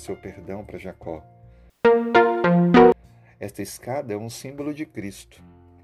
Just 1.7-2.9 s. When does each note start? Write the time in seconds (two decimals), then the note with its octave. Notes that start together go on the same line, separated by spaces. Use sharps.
1.85 A#3
2.15 F4 A#4 F5
2.44 F3
2.74 B3 F#4 A#4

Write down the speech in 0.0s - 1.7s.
seu perdão para Jacó.